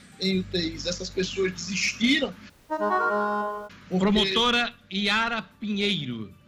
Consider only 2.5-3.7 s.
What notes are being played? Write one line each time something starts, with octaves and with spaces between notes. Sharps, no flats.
D#4
G#3
F#4
A#4
G#3